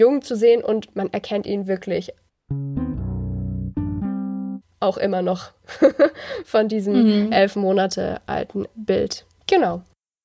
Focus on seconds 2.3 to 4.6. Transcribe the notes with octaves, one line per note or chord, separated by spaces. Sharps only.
C#3
D#2 D#3 B3 C4
B1 F#2
A1 F#2 D4
G3 C4